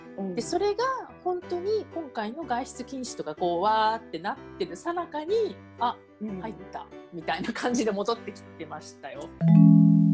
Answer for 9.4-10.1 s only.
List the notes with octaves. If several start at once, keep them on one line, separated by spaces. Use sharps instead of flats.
E3
G#3
C#4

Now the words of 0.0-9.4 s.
うん、でそれが本当に今回の外出禁止とかこうわーってなってるさなかにあ、うん、入ったみたいな感じで戻ってきてましたよ。